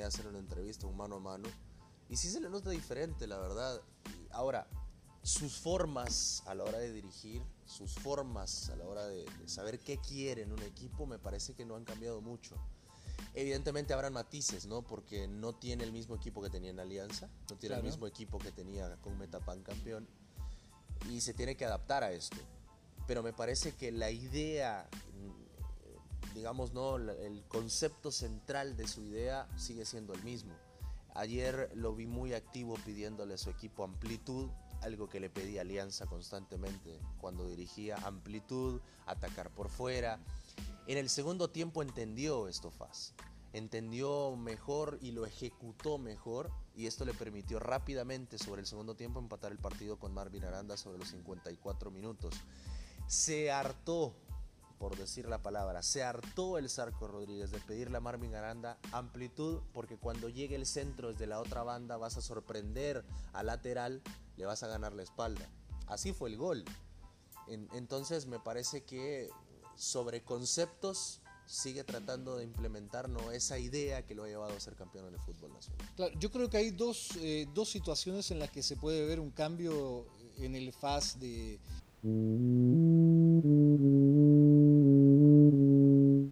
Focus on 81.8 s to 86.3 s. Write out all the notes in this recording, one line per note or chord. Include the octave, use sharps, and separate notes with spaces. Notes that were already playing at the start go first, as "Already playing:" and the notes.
A2
B2
E3
D3
C#3
D3
C#3
D3
C#3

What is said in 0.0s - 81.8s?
de hacer una entrevista un mano a mano y sí se le nota diferente, la verdad. ahora, sus formas a la hora de dirigir, sus formas a la hora de, saber qué quiere en un equipo, me parece que no han cambiado mucho. Evidentemente habrán matices, ¿no? Porque no tiene el mismo equipo que tenía en Alianza, no tiene el mismo equipo que tenía con Metapan campeón y se tiene que adaptar a esto. Pero me parece que la idea, digamos, no, el concepto central de su idea sigue siendo el mismo. Ayer lo vi muy activo pidiéndole a su equipo amplitud, algo que le pedía Alianza constantemente cuando dirigía amplitud, atacar por fuera. En el segundo tiempo entendió esto Faz, entendió mejor y lo ejecutó mejor y esto le permitió rápidamente sobre el segundo tiempo empatar el partido con Marvin Aranda sobre los 54 minutos. Se hartó, por decir la palabra, se hartó el Zarco Rodríguez de pedirle a Marvin Aranda amplitud porque cuando llegue el centro desde la otra banda vas a sorprender al lateral, le vas a ganar la espalda. Así fue el gol. entonces me parece que sobre conceptos sigue tratando de implementar ¿no? esa idea que lo ha llevado a ser campeón en el fútbol nacional. Yo creo que hay dos, eh, dos situaciones en las que se puede ver un cambio en el faz de,